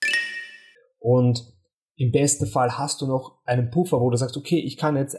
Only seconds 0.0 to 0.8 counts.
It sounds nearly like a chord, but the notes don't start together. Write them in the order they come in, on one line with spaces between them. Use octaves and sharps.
A6 D7 E7 F#7 A#6